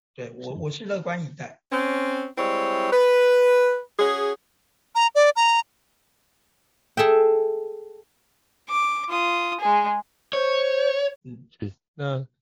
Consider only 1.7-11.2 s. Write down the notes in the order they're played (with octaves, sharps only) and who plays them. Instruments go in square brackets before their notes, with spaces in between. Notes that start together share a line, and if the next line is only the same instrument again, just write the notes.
[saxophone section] C4 C#4
G3 G#3 C4 E4 C#5
B4
C#4 F#4 G#4
[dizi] A#5
D5
A#5
[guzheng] G#4 A4 E5 G5
[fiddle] D6
F4 D#6
G#3 G#4
[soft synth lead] C5 [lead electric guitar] C#5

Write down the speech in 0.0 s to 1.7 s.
对，我我是乐观以待。